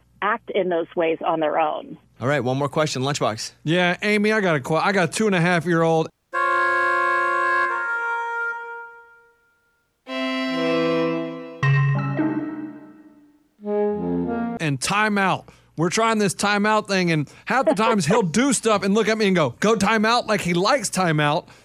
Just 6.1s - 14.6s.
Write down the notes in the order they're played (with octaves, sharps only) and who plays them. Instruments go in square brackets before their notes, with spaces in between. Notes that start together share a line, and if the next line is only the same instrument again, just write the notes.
[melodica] F4 C5 C#5
A#4
[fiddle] C4 E5
[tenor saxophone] E3
[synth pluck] C#3 C6 A#6 E7
G3 C#4 E6
A3 D4 D#4 D#5
[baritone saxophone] G#3
F2
A#3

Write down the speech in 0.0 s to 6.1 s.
act in those ways on their own. All right, one more question, Lunchbox. Yeah, Amy, I got a qu- I got a two and a half year old